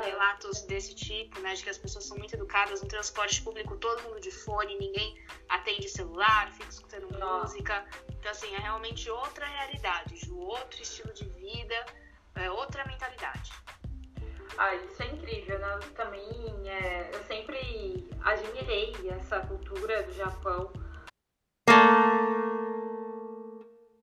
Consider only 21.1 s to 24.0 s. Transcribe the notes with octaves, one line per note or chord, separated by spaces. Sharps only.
A3 A#3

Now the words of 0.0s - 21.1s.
relatos desse tipo, né, de que as pessoas são muito educadas no transporte público, todo mundo de fone, ninguém atende celular, fica escutando música. Então, assim, é realmente outra realidade, outro estilo de vida, é outra mentalidade. Ah, isso é incrível, né? Também é, eu sempre admirei essa cultura do Japão